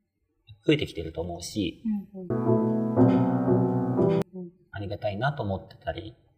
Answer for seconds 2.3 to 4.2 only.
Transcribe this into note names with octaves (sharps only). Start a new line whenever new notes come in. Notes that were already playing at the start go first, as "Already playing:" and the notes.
Already playing: B2 A3 E4
B2 A3 E4
C2 B2 F#3 C4
C2 B2 F#3 C4
E3 G3